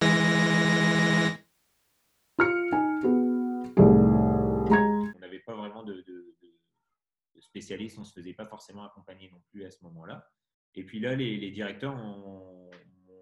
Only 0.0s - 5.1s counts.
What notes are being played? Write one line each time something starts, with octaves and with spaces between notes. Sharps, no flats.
E3 G#3 A#6
F4 F6 C#7
D#4 G#5
B3 F#4 G#4
C2 A2 D#3 G3 A3 G#4
G#3 A#5 G#6